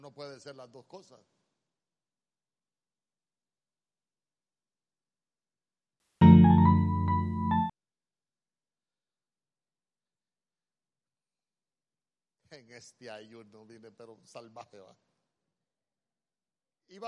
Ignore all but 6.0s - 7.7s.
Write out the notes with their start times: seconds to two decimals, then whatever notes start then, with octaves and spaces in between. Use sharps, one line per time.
6.21 F#2 D3 F3 A3 A#5
6.44 G#5
6.50 A5
6.58 A#5
6.65 B5
7.08 B5
7.51 A5